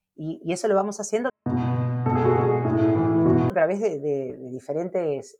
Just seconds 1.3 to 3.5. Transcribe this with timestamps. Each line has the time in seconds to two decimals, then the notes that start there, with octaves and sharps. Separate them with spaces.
1.46 B2
2.06 B2 A4
2.15 G#4
2.25 F#4
2.36 G#4
2.65 A2
2.95 E3
3.26 B2 F#4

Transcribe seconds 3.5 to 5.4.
a través de, diferentes